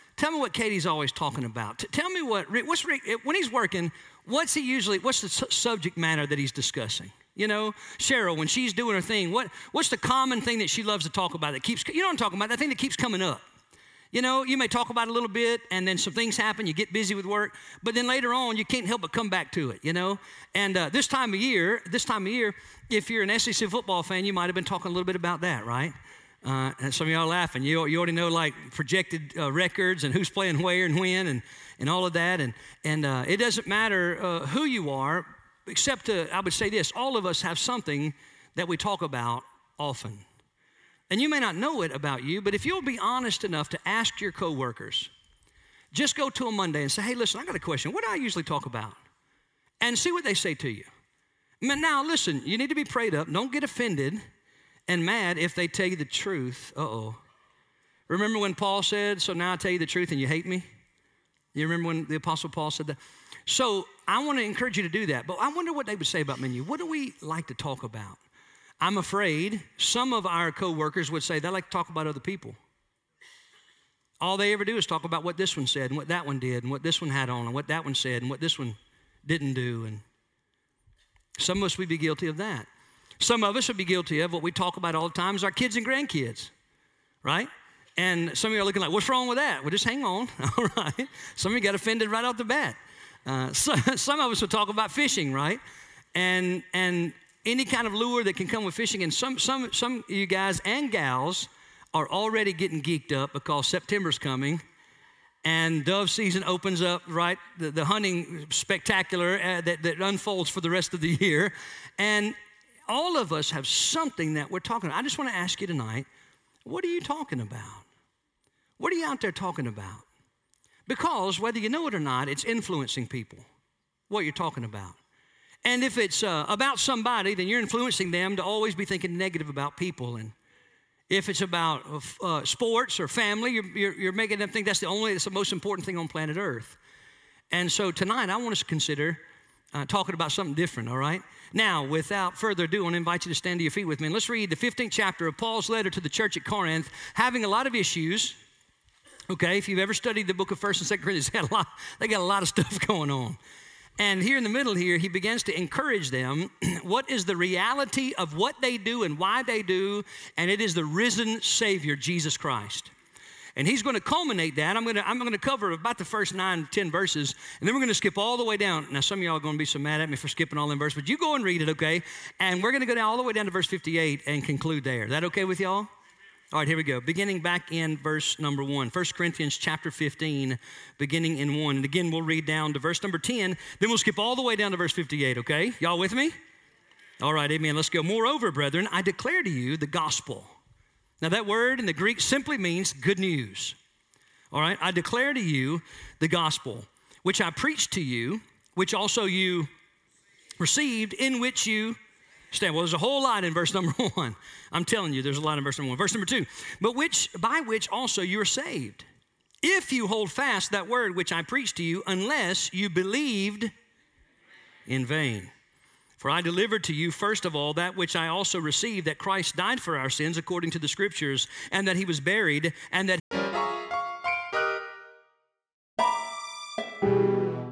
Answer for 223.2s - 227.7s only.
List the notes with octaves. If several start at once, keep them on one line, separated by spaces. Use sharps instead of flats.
F3 G3 C#4 A#4
F4 G#4 E5 A#5 C#6
F5 C#6
F5 C6 C#7 D7
G4 A#4 D#5 D#6 F6 F#6
E5 A#5 B5 D6
E5
B2 E3 G3 G#4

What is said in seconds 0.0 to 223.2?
tell me what Katie's always talking about. T- tell me what what's Rick when he's working what's he usually, what's the subject matter that he's discussing? You know, Cheryl, when she's doing her thing, what, what's the common thing that she loves to talk about that keeps, you know I'm talking about? That thing that keeps coming up. You know, you may talk about a little bit and then some things happen, you get busy with work, but then later on you can't help but come back to it, you know? And uh, this time of year, this time of year, if you're an SEC football fan, you might have been talking a little bit about that, right? Uh, and some of y'all laughing. You, you already know like projected uh, records and who's playing where and when and, and all of that. And, and uh, it doesn't matter uh, who you are, except to, I would say this all of us have something that we talk about often. And you may not know it about you, but if you'll be honest enough to ask your coworkers, just go to a Monday and say, hey, listen, I got a question. What do I usually talk about? And see what they say to you. Now, listen, you need to be prayed up. Don't get offended and mad if they tell you the truth. Uh oh. Remember when Paul said, So now I tell you the truth and you hate me? You remember when the Apostle Paul said that? So I want to encourage you to do that. But I wonder what they would say about menu. What do we like to talk about? I'm afraid some of our coworkers would say they like to talk about other people. All they ever do is talk about what this one said and what that one did and what this one had on and what that one said and what this one didn't do. And some of us would be guilty of that. Some of us would be guilty of what we talk about all the time is our kids and grandkids, right? And some of you are looking like, what's wrong with that? Well, just hang on, all right? Some of you got offended right off the bat. Uh, so, some of us will talk about fishing, right? And, and any kind of lure that can come with fishing. And some, some, some of you guys and gals are already getting geeked up because September's coming and dove season opens up, right? The, the hunting spectacular uh, that, that unfolds for the rest of the year. And all of us have something that we're talking about. I just want to ask you tonight what are you talking about? What are you out there talking about? Because whether you know it or not, it's influencing people, what you're talking about. And if it's uh, about somebody, then you're influencing them to always be thinking negative about people. And if it's about uh, sports or family, you're, you're, you're, making them think that's the only, that's the most important thing on planet Earth. And so tonight, I want us to consider uh, talking about something different, all right? Now, without further ado, I want to invite you to stand to your feet with me. And let's read the 15th chapter of Paul's letter to the church at Corinth, having a lot of issues. Okay, if you've ever studied the book of 1st and 2nd Corinthians, they got a lot, they got a lot of stuff going on. And here in the middle here, he begins to encourage them what is the reality of what they do and why they do, and it is the risen Savior, Jesus Christ. And he's going to culminate that. I'm going to, I'm going to cover about the first nine, ten verses, and then we're going to skip all the way down. Now, some of y'all are going to be so mad at me for skipping all them verses, but you go and read it, okay? And we're going to go down all the way down to verse 58 and conclude there. That okay with y'all? All right, here we go. Beginning back in verse number one, 1 Corinthians chapter 15, beginning in one. And again, we'll read down to verse number 10. Then we'll skip all the way down to verse 58, okay? Y'all with me? All right, amen. Let's go. Moreover, brethren, I declare to you the gospel. Now, that word in the Greek simply means good news. All right, I declare to you the gospel, which I preached to you, which also you received, in which you Stand. Well, there's a whole lot in verse number one. I'm telling you, there's a lot in verse number one. Verse number two, but which by which also you are saved, if you hold fast that word which I preached to you, unless you believed in vain. For I delivered to you, first of all, that which I also received that Christ died for our sins according to the Scriptures, and that he was buried, and that